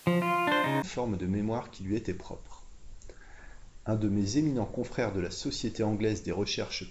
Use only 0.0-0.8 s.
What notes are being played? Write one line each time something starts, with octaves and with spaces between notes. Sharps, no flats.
F3
F4
D4 C5
C#3 D#4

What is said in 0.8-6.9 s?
forme de mémoire qui lui était propre. Un de mes éminents confrères de la Société anglaise des recherches